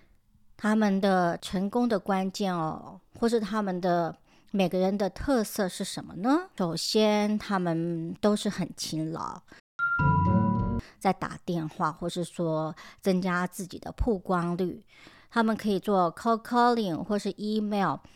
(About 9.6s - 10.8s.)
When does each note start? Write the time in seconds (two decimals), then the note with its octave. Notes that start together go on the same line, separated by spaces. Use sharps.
9.79 F6
9.99 F#2 D3 F3 B5
10.25 A2 F#3
10.55 F#1 A#2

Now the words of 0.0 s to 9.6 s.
他们的成功的关键哦，或是他们的每个人的特色是什么呢？首先，他们都是很勤劳，